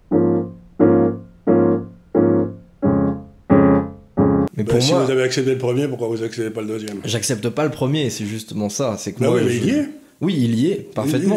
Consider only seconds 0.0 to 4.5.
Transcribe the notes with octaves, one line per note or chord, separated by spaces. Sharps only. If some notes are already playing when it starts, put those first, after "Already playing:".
G#2 F3 A#3 C#4 F4
G#2 F3 A#3 C#4 F4
G#2 F3 A#3 C#4 F4
G#2 F3 A#3 C#4 F4
F2 C#3 G#3 C#4
F2 C#3 G#3 C#4
F2 C#3 G#3 C#4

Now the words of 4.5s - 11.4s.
Mais ben, si vous avez accepté le premier, pourquoi vous n'acceptez pas le deuxième? J'accepte pas le premier, c'est justement ça. C'est que ben oui, il y est. Oui, il y est, parfaitement.